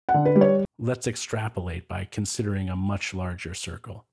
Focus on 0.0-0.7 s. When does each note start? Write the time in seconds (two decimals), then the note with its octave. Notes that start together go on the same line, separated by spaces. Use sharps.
0.09 F#5
0.14 D3
0.25 B4
0.35 G3
0.41 C#5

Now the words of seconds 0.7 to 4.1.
Let's extrapolate by considering a much larger circle.